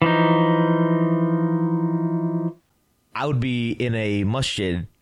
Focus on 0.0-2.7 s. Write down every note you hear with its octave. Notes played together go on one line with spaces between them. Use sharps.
E3 F3 D#4